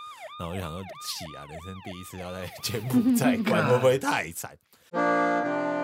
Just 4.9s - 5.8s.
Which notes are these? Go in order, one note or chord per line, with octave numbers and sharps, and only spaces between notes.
F3 A#3 D4
C3 F3 D4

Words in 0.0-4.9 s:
么，然后我就想说气啊，人生第一次要在 柬埔寨 关会不会太惨？